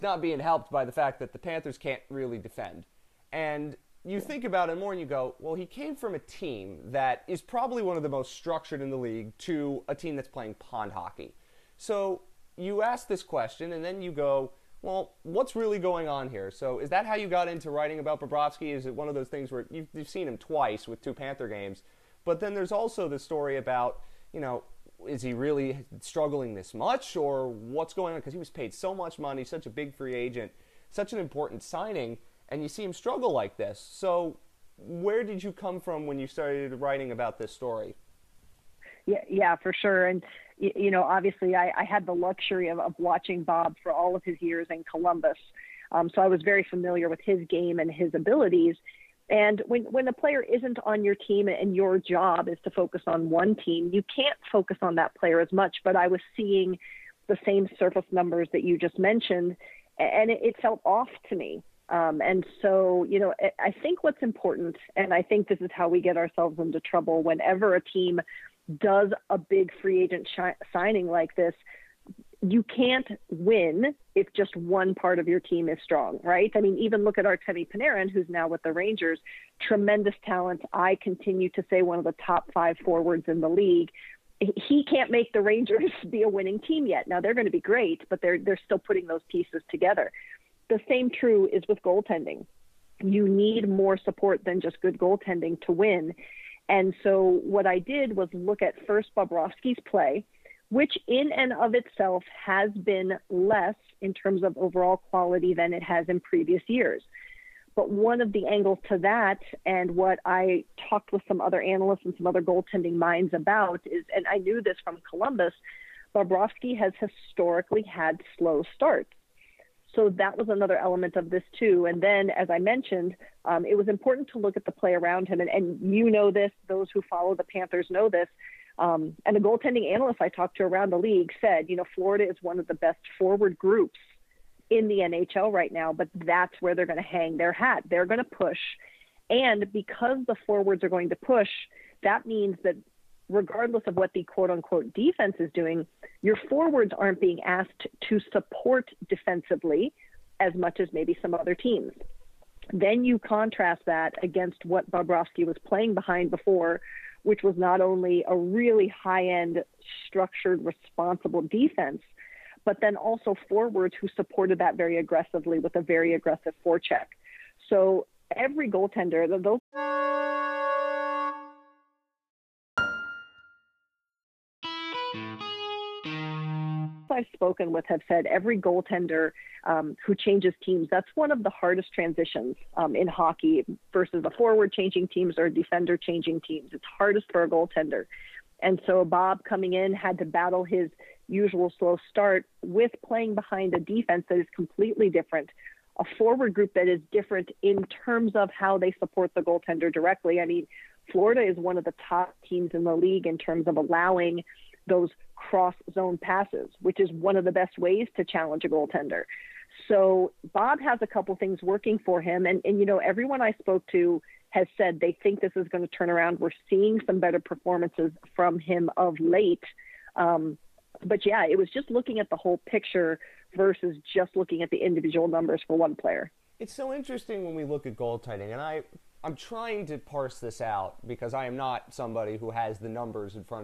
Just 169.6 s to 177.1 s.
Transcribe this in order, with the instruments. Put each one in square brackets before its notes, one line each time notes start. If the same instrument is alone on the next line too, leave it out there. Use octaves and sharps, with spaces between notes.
[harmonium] D4 C#5
[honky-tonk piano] F6
[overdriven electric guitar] E4
B4
A2
G#4
D#3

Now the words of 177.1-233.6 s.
I've spoken with have said every goaltender um, who changes teams, that's one of the hardest transitions um, in hockey versus a forward changing teams or a defender changing teams. It's hardest for a goaltender. And so Bob coming in had to battle his usual slow start with playing behind a defense that is completely different, a forward group that is different in terms of how they support the goaltender directly. I mean, Florida is one of the top teams in the league in terms of allowing those cross zone passes, which is one of the best ways to challenge a goaltender. So Bob has a couple things working for him. And, and, you know, everyone I spoke to has said they think this is going to turn around. We're seeing some better performances from him of late. Um, but yeah, it was just looking at the whole picture versus just looking at the individual numbers for one player. It's so interesting when we look at goaltending, and I I'm trying to parse this out because I am not somebody who has the numbers in front